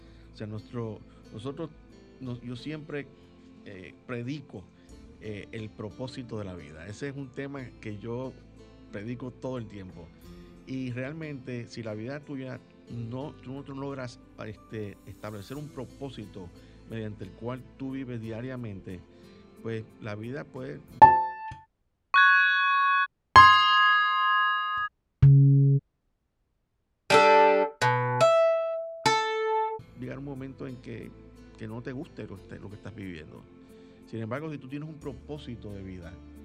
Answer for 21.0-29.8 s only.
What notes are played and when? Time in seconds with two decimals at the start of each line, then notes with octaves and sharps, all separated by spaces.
21.02 A5
22.14 C#6 F#6 G#6
23.36 C6 D#6 G#6
25.23 C#3
27.10 G3 D4 A4
27.82 B2
28.21 E5
29.06 A4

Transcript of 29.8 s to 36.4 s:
llegar un momento en que, que no te guste lo que estás viviendo. Sin embargo, si tú tienes un propósito de vida